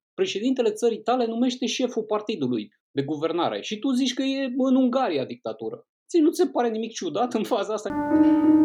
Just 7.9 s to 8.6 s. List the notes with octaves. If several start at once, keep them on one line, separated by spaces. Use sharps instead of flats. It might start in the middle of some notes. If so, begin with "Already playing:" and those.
Already playing: D4
D#4
D#4